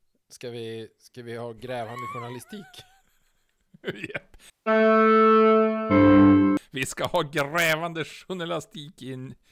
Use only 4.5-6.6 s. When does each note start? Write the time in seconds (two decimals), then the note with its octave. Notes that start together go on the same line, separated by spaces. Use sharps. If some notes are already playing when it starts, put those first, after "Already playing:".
4.67 A3
5.90 G2 E4 A4 C5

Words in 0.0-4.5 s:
Ska vi, ska vi ha grävande journalistik? Japp.